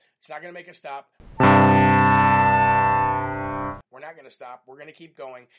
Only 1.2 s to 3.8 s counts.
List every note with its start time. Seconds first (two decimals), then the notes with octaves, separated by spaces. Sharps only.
1.40 G2 C3 A5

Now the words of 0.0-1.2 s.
It's not going to make us stop.